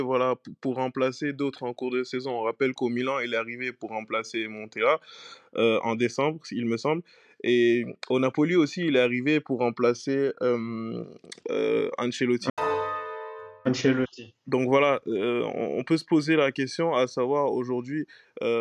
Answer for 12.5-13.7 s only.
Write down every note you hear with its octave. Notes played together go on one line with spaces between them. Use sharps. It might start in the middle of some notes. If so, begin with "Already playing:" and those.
A4 B4 C5 D#5 A5 D#6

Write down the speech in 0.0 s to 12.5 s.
voilà, pour, remplacer d'autres en cours de saison. On rappelle qu'au Milan, il est arrivé pour remplacer Montella en décembre, il me semble. Et au Napoli aussi, il est arrivé pour remplacer euh, euh, Ancelotti.